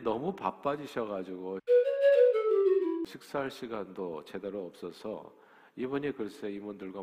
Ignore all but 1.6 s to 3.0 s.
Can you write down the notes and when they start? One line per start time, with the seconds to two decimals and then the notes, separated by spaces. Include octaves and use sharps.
1.68 B4
1.84 C#5
2.01 C#5
2.12 C#5
2.16 B4
2.33 A4
2.49 G4
2.65 F#4
2.81 E4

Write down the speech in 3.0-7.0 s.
식사할 시간도 제대로 없어서 이번에 글쎄 임원들과